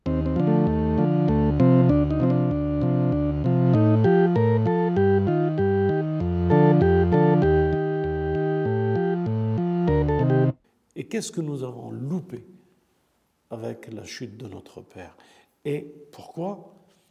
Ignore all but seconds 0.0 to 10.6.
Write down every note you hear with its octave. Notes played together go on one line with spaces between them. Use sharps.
D#2 C4
C4
D3 F3
A3
D#2
D3 F3
D2 A3
C3 F3 C4
D2 D4
D#4
C3 F3 C4
D4
D2
C3 F3
D2
C3 F3
A2 D#4
F3 G4
A2 A#4
F3 A4
G2 G4
D#3 F4
G2 G4
D#3
F2
D3 F3 A4
F2 G4
D3 F3 A4
D#2 G4
D#3
D#2
D#3
A2
F3
A2
F3
D2 A#4
A4
C3 D#3
G4